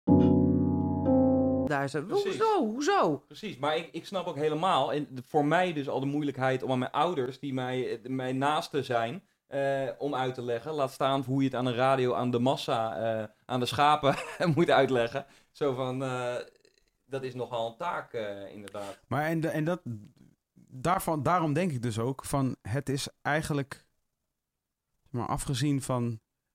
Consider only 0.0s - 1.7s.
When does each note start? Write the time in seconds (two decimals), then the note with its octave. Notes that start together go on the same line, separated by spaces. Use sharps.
0.07 F#2 D3 B3
1.05 C4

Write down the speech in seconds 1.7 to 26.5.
Daar zo. Hoezo? Hoezo? Precies, maar ik, ik snap ook helemaal, en voor mij dus al de moeilijkheid om aan mijn ouders, die mij, eh, mijn naasten zijn, eh, om uit te leggen. Laat staan hoe je het aan de radio, aan de massa, eh, aan de schapen moet uitleggen. Zo van, eh, dat is nogal een taak inderdaad. Maar en, en dat, daarvan, daarom denk ik dus ook van het is eigenlijk, maar afgezien van